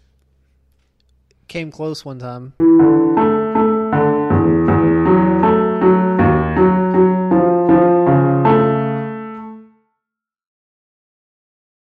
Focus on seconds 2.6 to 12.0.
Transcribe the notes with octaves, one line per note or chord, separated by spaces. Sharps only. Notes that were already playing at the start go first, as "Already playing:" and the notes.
Already playing: E3
D3
A3
A3
D3
E2
E2
F#3
A3
F#3
D#2
F#3
F#3
F3
F3
C#3
A3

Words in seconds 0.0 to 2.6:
came close one time.